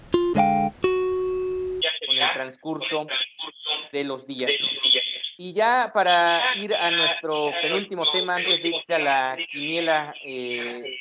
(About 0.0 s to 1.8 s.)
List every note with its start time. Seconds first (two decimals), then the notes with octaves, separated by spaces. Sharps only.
0.14 F4
0.35 D3 G#3 C#5 F5 G5
0.84 F#4